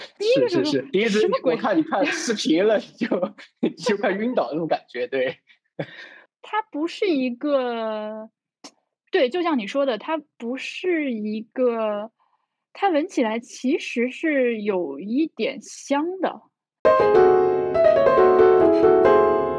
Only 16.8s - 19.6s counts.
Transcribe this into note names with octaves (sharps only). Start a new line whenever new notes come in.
C5 D#5
G#4 C5
F#4 A4
E5
D#5
C#5
C5
F#4 A4
F#4 A4
E4 G#4
F#4 A4
G#4 C5